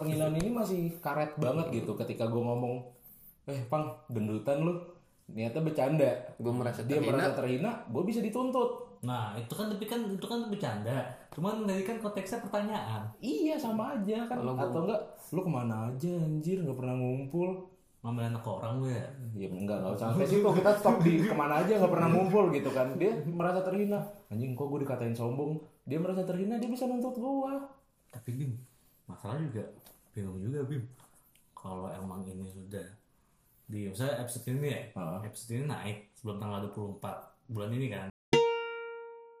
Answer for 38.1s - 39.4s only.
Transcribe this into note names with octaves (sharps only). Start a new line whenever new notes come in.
A#4